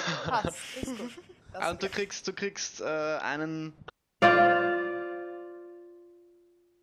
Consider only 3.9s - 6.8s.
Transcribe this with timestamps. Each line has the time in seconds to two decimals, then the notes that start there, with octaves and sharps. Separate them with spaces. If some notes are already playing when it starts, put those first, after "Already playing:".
4.22 F4 C5 D5 F5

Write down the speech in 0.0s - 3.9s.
Passt. Ist gut. Das und du okay. kriegst, du kriegst äh, einen,